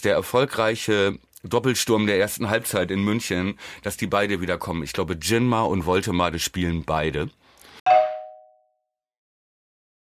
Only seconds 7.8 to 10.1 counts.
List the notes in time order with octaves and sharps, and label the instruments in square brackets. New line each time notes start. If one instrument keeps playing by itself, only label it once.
[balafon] D#5 F#5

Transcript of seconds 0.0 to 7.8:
der erfolgreiche Doppelsturm der ersten Halbzeit in München, dass die beide wieder kommen. Ich glaube, Jinma und Woltemade spielen beide.